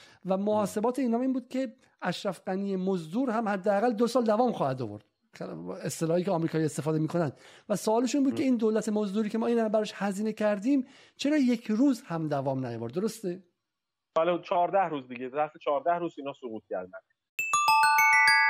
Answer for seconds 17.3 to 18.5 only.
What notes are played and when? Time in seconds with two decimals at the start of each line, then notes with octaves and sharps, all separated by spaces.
17.39 E7
17.53 D6
17.68 A5
17.83 F#6
17.98 C#7
18.13 B6
18.28 G#6